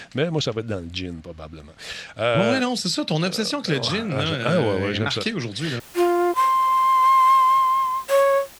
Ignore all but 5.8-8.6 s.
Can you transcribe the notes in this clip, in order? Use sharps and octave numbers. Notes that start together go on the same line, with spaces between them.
F4
C6
C#5